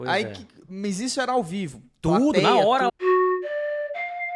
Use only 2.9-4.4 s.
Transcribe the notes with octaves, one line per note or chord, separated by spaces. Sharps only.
F#4
D5
F5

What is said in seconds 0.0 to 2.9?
Aí, é. que, mas isso era ao vivo. Tudo, plateia, na hora tudo.